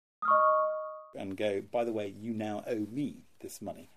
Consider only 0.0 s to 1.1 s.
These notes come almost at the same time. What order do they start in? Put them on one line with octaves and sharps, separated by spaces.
D#6 F6 C#6 D#5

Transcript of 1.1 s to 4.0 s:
and go, by the way, you now owe me this money.